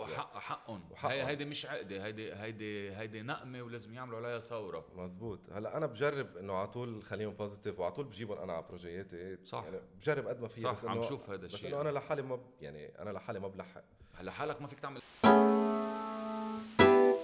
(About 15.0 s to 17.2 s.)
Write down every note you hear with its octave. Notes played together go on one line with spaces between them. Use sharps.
A3 B3 C#4 G#4 G5
B3 D4 E4 G4 B4 E5